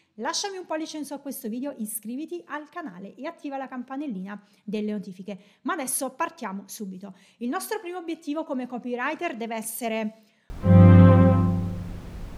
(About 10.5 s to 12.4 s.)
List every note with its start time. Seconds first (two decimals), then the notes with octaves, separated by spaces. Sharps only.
10.63 G2 F3 C4